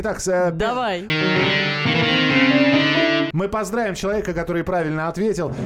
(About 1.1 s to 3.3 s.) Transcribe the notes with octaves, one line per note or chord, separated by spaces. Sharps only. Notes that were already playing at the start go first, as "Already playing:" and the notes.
Already playing: D#3
F#3
C#3 F#3
D3 G3
D#3 A#3
E3
D#3
C4
C#3 C4
D4
D3 D#4
E4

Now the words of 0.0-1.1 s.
Итак, с- Давай.